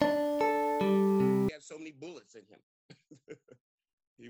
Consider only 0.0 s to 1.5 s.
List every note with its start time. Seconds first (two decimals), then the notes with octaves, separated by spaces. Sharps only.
0.02 D4
0.41 A4
0.81 G3
1.20 C3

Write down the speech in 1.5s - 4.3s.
had so many bullets in him. he